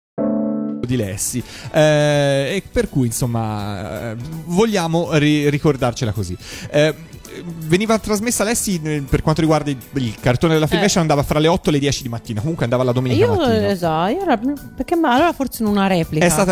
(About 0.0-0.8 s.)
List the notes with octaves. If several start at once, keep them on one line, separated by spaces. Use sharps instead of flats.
D3 A3 B3 C5 C#5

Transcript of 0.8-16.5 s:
di Lessi Eh, e per cui insomma eh, vogliamo ri- ricordarcela così Eh, veniva trasmessa Lessi eh, per quanto riguarda il, il cartone della Filmation andava fra le 8 e le 10 di mattina comunque andava la domenica Io, mattina esatto, io era- perché ma allora forse in una replica. è stata